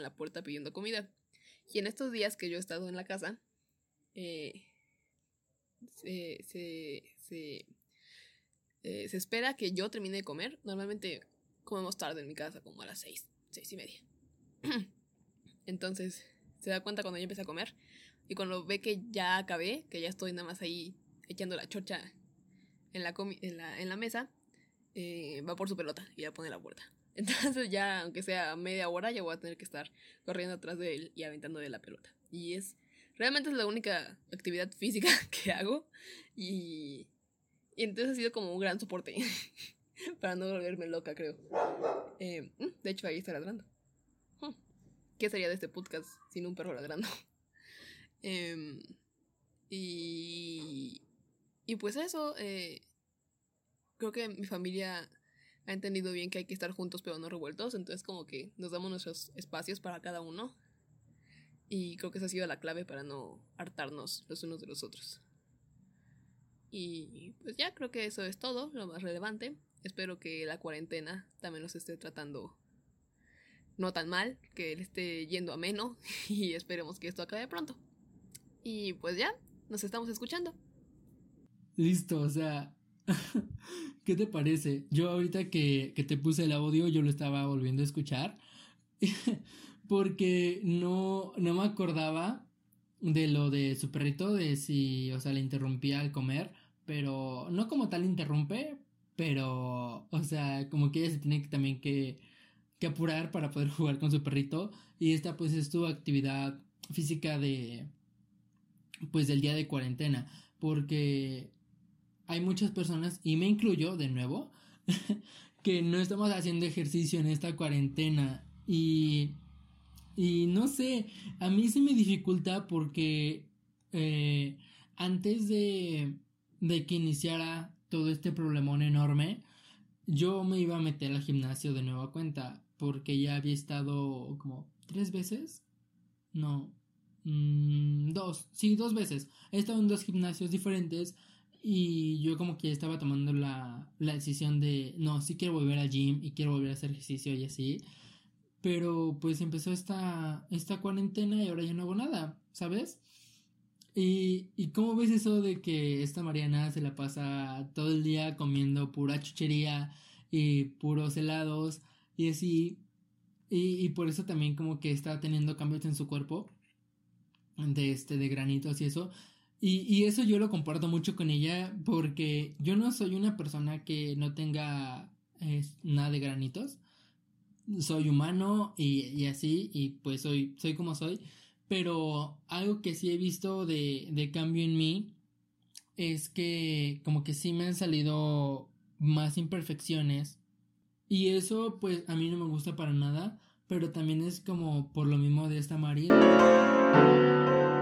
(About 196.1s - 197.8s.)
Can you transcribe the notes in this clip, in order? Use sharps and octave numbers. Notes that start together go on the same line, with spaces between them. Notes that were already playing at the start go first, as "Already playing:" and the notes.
Already playing: C#3 F#3 A3 C4 E4 D5
C#5
C5
D3 F#3 B3
C5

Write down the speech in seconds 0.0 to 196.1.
la puerta pidiendo comida. Y en estos días que yo he estado en la casa, eh, se, se, se, eh, se, espera que yo termine de comer. Normalmente comemos tarde en mi casa, como a las 6, 6 y media. Entonces se da cuenta cuando yo empiece a comer. Y cuando ve que ya acabé, que ya estoy nada más ahí echando la chocha en la, en la, en la mesa, eh, va por su pelota y ya pone la puerta. Entonces ya, aunque sea media hora, ya voy a tener que estar corriendo atrás de él y aventando de la pelota. Y es, realmente es la única actividad física que hago y, y entonces ha sido como un gran soporte para no volverme loca, creo. Eh, mm, de hecho, ahí está ladrando. Hmm, ¿qué sería de este podcast sin un perro ladrando? Em, y, y pues eso, eh, creo que mi familia ha entendido bien que hay que estar juntos pero no revueltos, entonces como que nos damos nuestros espacios para cada uno. Y creo que esa ha sido la clave para no hartarnos los unos de los otros. Y pues ya creo que eso es todo, lo más relevante. Espero que la cuarentena también nos esté tratando no tan mal, que le esté yendo a y esperemos que esto acabe pronto. Y pues ya, nos estamos escuchando. Listo, o sea, ¿qué te parece? Yo ahorita que, que te puse el audio, yo lo estaba volviendo a escuchar porque no, no me acordaba de lo de su perrito, de si, o sea, le interrumpía al comer, pero no como tal interrumpe, pero, o sea, como que ella se tiene que, también que, que apurar para poder jugar con su perrito. Y esta pues es tu actividad física de, pues del día de cuarentena, porque hay muchas personas, y me incluyo de nuevo, que no estamos haciendo ejercicio en esta cuarentena. Y, y no sé, a mí se me dificulta porque eh, antes de, de que iniciara todo este problemón enorme, yo me iba a meter al gimnasio de nueva cuenta porque ya había estado como tres veces. No, Mm, dos, sí, dos veces. He estado en dos gimnasios diferentes y yo como que estaba tomando la, la decisión de, no, sí quiero volver al gym y quiero volver a hacer ejercicio y así. Pero pues empezó esta, esta cuarentena y ahora ya no hago nada, ¿sabes? Y, y cómo ves eso de que esta Mariana se la pasa todo el día comiendo pura chuchería y puros helados y así. Y, y por eso también como que está teniendo cambios en su cuerpo de este de granitos y eso. Y, y, eso yo lo comparto mucho con ella porque yo no soy una persona que no tenga nada de granitos. Soy humano y, y, así y pues soy soy como soy pero algo que sí he visto de, de cambio en mí es que como que sí me han salido más imperfecciones y eso pues a mí no me gusta para nada pero también es como por lo mismo de esta Mari,